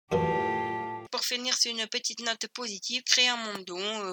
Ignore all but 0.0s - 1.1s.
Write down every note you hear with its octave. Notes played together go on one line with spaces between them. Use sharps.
F#2 A2 D3 E3 F4 G4 A5